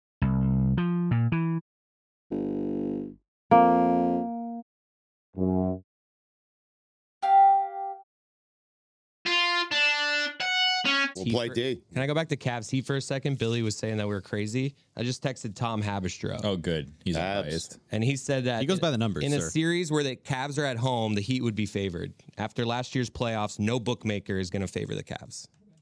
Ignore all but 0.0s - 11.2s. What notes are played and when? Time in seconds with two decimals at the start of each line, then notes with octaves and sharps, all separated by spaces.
0.22 C2
0.77 F3
1.11 A#2
1.32 E3
2.31 G1
3.51 F2 A#3
5.36 F#2
7.22 G4 F5
9.26 F4
9.71 D4
10.41 F#5
10.85 C#4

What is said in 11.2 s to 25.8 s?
We'll play for, D. Can I go back to Cavs Heat for a second? Billy was saying that we were crazy. I just texted Tom Haberstroh. Oh, good. He's Abs. unbiased. And he said that He goes by the numbers, In a series where the Cavs are at home, the Heat would be favored. After last year's playoffs, no bookmaker is going to favor the Cavs.